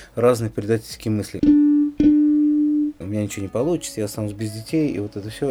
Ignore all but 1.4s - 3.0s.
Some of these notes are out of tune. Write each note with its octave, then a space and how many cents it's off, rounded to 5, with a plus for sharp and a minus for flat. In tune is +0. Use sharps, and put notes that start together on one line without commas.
D4 +0
D4 +25